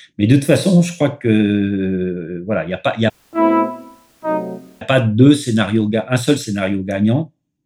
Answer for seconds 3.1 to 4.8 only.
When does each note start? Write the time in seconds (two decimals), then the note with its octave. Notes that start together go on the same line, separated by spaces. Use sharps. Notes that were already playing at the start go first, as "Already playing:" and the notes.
3.35 B2 A3 C4 E4
4.23 C3 F#3 A3 D#4